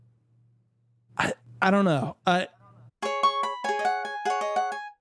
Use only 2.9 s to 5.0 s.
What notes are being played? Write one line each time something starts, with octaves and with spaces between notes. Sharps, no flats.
G#4 C#5 C#6
C#6
B5
G#4 C#5 G#5
D#5
F#5
G#5
G#4 C#5 F#5
D#5
F#5
G#5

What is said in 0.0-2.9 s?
I, I don't know. Uh,